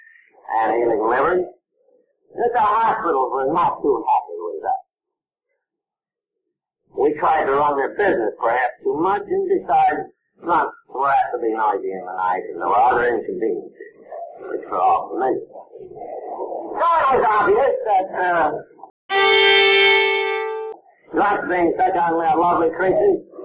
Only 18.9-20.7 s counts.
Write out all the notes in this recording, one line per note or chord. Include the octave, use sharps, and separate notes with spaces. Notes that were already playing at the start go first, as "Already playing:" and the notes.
G4 A4